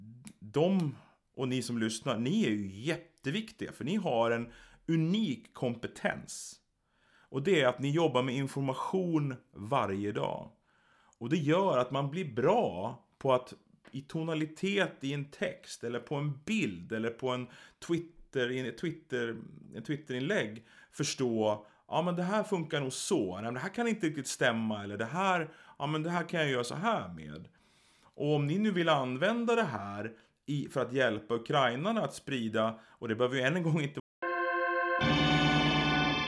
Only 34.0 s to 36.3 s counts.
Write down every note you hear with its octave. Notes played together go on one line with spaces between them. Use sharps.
F4 C5
A#1 D#2 D3 F#5 A5 C6 D6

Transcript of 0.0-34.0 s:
de och ni som lyssnar, ni är ju jätteviktiga för ni har en unik kompetens. Och det är att ni jobbar med information varje dag. Och det gör att man blir bra på att i tonalitet i en text eller på en bild eller på en Twitter, Twitter, en Twitterinlägg förstå Ja men det här funkar nog så, Nej, det här kan inte riktigt stämma eller det här, ja men det här kan jag göra så här med. Och om ni nu vill använda det här i, för att hjälpa ukrainarna att sprida, och det behöver ju än en gång inte